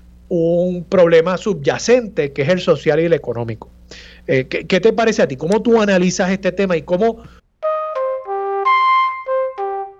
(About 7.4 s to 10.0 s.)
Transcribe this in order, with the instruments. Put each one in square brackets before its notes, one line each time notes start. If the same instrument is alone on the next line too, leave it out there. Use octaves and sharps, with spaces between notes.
[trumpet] D#5
C5
G4
C6
C5
G4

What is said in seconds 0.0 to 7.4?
un problema subyacente que es el social y el económico. Eh, ¿qué, ¿qué, te parece a ti? ¿Cómo tú analizas este tema y cómo,